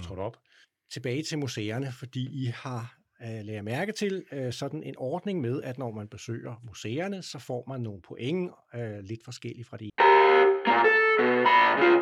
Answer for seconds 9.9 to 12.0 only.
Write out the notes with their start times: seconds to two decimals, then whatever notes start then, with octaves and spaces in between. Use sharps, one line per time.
10.00 G4 A#4
10.67 A#2 A#3
10.84 A4
11.19 B2
11.46 A#2 B5
11.77 C#3 F4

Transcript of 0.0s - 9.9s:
trådte op. Tilbage til museerne, fordi I har øh, lærer mærke til øh, sådan en ordning med, at når man besøger museerne, så får man nogle point, øh, lidt forskelligt fra det